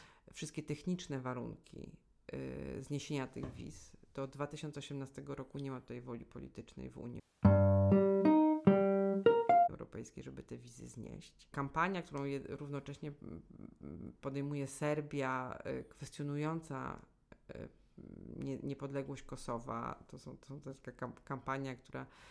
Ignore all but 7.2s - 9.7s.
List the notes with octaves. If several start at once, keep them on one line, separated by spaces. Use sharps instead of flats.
G2
G3
D#4
G3
A#4
F5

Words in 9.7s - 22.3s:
Europejskiej, żeby te wizy znieść. Kampania, którą równocześnie podejmuje Serbia, y, kwestionująca y, nie, niepodległość Kosowa, to są, to jest taka kam- kampania, która